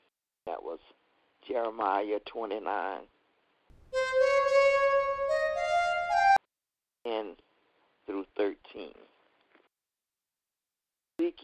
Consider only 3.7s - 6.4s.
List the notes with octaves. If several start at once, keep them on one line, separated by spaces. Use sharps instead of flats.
C5
C#5
C#5
D#5
F5
G#5
G5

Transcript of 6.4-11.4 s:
10 through 13. Seek